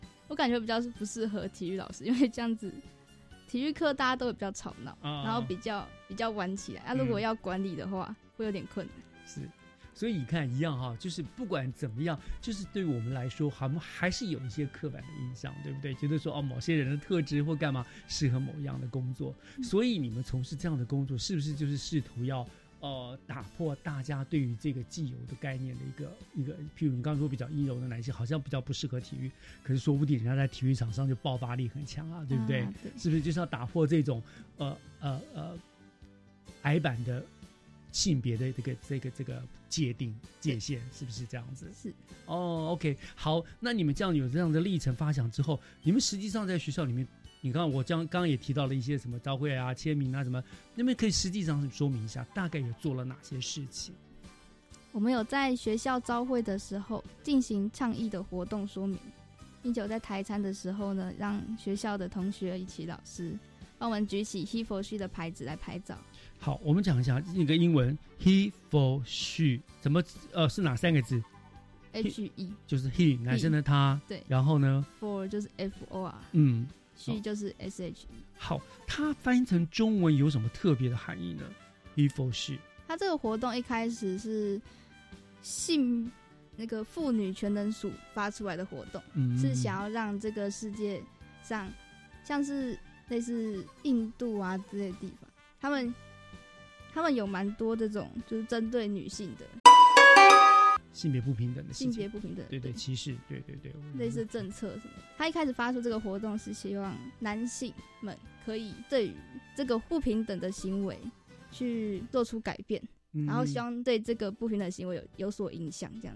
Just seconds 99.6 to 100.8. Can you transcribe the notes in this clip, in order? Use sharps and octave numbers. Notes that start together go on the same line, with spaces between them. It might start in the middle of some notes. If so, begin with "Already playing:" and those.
B5
C#5
G4
D#6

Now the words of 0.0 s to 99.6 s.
我感觉比较是不适合体育老师，因为这样子体育课大家都会比较吵闹，啊然后比较比较玩起来。啊，嗯如果要管理的话，会有点困难。是，所以你看一样哈，就是不管怎么样，就是对于我们来说，还还是有一些刻板的印象，对不对？觉得说哦，某些人的特质或干嘛适合某样的工作，所以你们从事这样的工作，是不是就是试图要呃打破大家对于这个既有的概念的一个一个？譬如你刚刚说比较阴柔的男性，好像比较不适合体育，可是说不定人家在体育场上就爆发力很强啊，对不对？啊对是不是就是要打破这种呃呃呃矮板的性别的这个这个这个界定界限，是不是这样子？是 哦，OK，好，那你们这样有这样的历程发想之后，你们实际上在学校里面，你看我将刚刚也提到了一些什么招会啊、签名啊什么，那边可以实际上说明一下，大概有做了哪些事情？我们有在学校招会的时候进行倡议的活动说明，并且有在台餐的时候呢，让学校的同学一起老师 帮我们举起 He for She 的牌子来拍照。好，我们讲一下那个英文 he for she 怎么呃是哪三个字？H E 就是 he 男生的他，对。然后呢，for 就是 F O R，嗯，she 就是 S H E。好，它翻译成中文有什么特别的含义呢？he for she，它这个活动一开始是性那个妇女全能署发出来的活动，嗯，是想要让这个世界上像是类似印度啊之类的地方，他们他们有蛮多这种就是针对女性的。